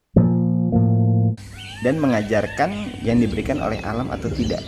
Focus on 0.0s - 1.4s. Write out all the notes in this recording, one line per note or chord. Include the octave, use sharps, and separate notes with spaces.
A#2 F3 A#3
A2 F3 A#3